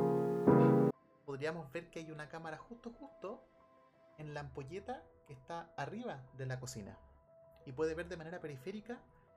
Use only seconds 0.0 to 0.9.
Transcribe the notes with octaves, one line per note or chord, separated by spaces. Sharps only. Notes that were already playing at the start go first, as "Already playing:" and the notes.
Already playing: C#3 F3 A#3 G#4
C#3 E3 G3 A#3